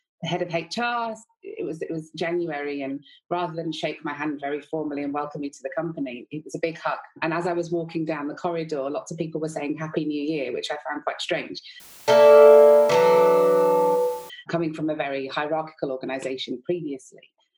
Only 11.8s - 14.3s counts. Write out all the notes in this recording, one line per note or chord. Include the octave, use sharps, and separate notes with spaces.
A#3 E4 A4 D5
E3 F#3 D4 B4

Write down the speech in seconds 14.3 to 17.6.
coming from a very hierarchical organisation previously.